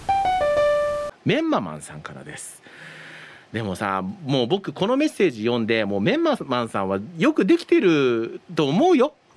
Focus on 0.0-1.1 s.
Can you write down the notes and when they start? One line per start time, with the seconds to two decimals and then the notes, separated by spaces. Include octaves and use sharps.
0.09 G5
0.25 F#5
0.41 D5
0.57 D5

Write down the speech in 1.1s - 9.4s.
メンママンさんからです。でもさもう僕このメッセージ読んでもうメンママンさんはよくできてると思うよ。